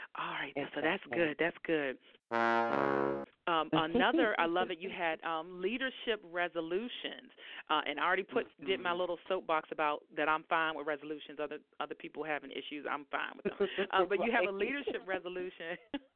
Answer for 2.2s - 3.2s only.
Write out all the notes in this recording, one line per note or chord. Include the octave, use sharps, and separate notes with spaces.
A#2
C#2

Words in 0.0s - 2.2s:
All right, exactly. so that's good. That's good.